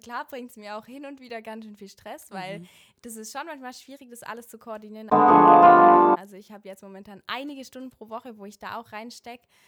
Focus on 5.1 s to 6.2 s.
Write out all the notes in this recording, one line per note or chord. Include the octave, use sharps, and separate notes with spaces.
D3 G#3 B3
F3 D4 G#4 C#6
A5
F4 G4
G3
A5